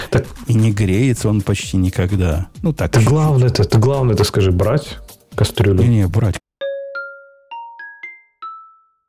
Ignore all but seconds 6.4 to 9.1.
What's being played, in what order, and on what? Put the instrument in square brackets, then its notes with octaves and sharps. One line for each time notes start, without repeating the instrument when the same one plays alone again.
[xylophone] C#5
F6
A#5
G#6
C7
E6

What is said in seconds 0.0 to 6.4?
Так, И не греется он почти никогда. Ну, так. ты чуть-чуть. главное, ты, ты главное, это скажи, брать кастрюлю. Не, не, брать.